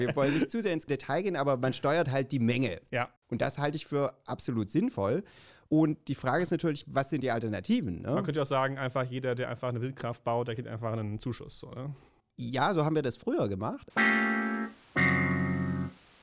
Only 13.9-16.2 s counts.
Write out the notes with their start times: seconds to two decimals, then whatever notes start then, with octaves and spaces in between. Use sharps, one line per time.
13.96 A3 A#3 C#4 F4 G4
14.96 F#2 C#3 F3 F#3 C4 D#4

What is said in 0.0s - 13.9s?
Wir wollen nicht zu sehr ins Detail gehen, aber man steuert halt die Menge. Ja. Und das halte ich für absolut sinnvoll. Und die Frage ist natürlich, was sind die Alternativen? Ne? Man könnte auch sagen, einfach jeder, der einfach eine Windkraft baut, der kriegt einfach einen Zuschuss, oder? Ja, so haben wir das früher gemacht.